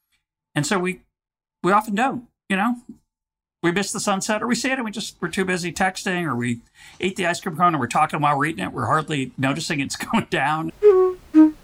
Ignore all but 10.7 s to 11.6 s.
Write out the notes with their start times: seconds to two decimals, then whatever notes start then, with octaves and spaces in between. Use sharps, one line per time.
10.82 G#4
10.90 F#4
11.34 D#4